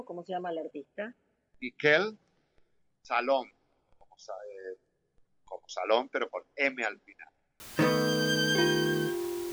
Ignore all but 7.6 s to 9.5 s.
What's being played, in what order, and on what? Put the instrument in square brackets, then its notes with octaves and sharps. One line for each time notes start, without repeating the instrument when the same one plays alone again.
[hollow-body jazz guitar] D#3 A3 B3 [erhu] G6
[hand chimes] F4 G4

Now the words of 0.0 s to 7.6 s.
¿Cómo se llama el artista? Miquel Salón, como, eh, como Salón, pero con M al final.